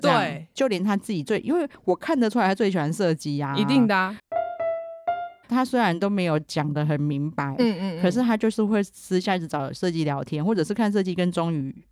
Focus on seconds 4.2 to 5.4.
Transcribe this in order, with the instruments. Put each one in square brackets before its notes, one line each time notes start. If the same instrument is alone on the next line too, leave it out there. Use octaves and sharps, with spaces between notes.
[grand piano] E5
F5
E5
F5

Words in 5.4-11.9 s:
他虽然都没有讲的很明白，嗯嗯，可是他就是会私下一直找设计聊天，或者是看设计跟钟宇